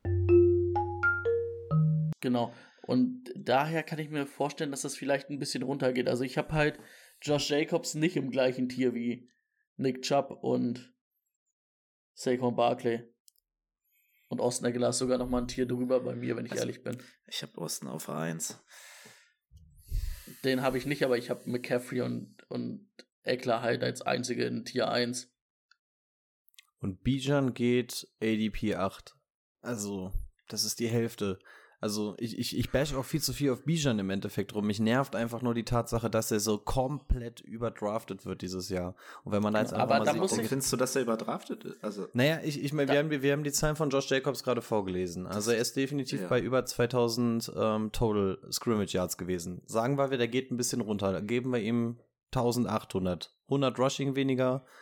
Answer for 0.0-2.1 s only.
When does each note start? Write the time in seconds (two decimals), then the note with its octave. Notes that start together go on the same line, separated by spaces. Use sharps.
0.05 F#2
0.29 F4
0.76 G#5
1.03 F6
1.25 A#4
1.71 D#3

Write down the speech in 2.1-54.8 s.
Genau. Und daher kann ich mir vorstellen, dass das vielleicht ein bisschen runtergeht. Also ich habe halt Josh Jacobs nicht im gleichen Tier wie Nick Chubb und Saquon Barkley. Und Austin Eckler ist sogar noch mal ein Tier drüber bei mir, wenn ich Also- ehrlich bin. Ich habe Austin auf 1. Den habe ich nicht, aber ich habe McCaffrey und, und Eckler halt als einzige in Tier 1. Und Bijan geht ADP 8. Also, das ist die Hälfte. Also, ich, ich, ich bash auch viel zu viel auf Bijan im Endeffekt rum. Mich nervt einfach nur die Tatsache, dass er so komplett überdraftet wird dieses Jahr. Und wenn man da jetzt einfach Aber mal sieht, muss findest du, dass er überdraftet ist? Also, Naja, ich, ich meine, wir haben, wir haben die Zahlen von Josh Jacobs gerade vorgelesen. Also er ist definitiv Ja. bei über 2000 ähm, Total Scrimmage Yards gewesen. Sagen wir, der geht ein bisschen runter. Geben wir ihm 1800. 100 Rushing weniger,